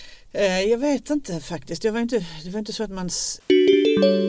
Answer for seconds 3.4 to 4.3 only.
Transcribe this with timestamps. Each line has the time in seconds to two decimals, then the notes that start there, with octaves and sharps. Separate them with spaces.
3.50 D4 F#4
3.68 G4
3.73 D4
3.85 A4
3.97 G3
4.02 C#5